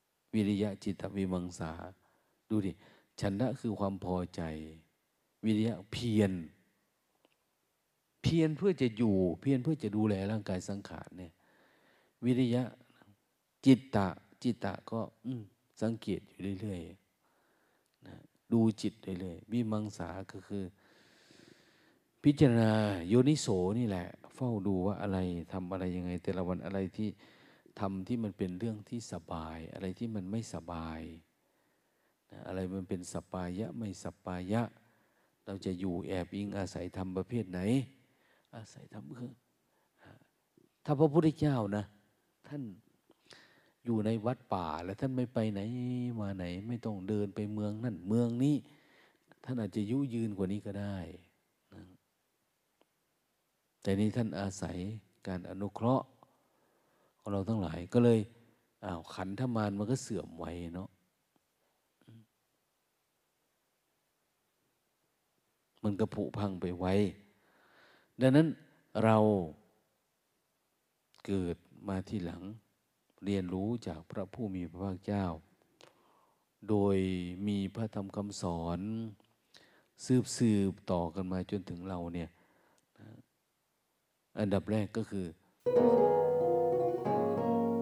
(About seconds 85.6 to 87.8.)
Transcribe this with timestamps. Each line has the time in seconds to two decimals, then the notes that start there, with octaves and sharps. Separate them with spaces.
85.66 B4
85.75 F#2 D#3 G#3 A#3 B3 A#4
85.97 G#3 G#4
86.41 F4
86.72 F#4
86.80 F4
86.88 F#4
86.98 A#4
87.04 G#2 F3 G#3 A#3 C#4 G#4
87.37 A#3 A#4